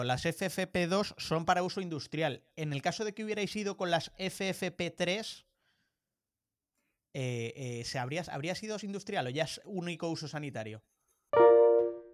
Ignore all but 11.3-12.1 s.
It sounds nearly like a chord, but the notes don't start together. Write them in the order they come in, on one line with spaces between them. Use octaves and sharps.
D5 A#4 F4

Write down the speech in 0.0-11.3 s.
las FFP2 son para uso industrial. En el caso de que hubierais ido con las FFP3, eh, eh, ¿se habría, ¿habría sido industrial o ya es único uso sanitario?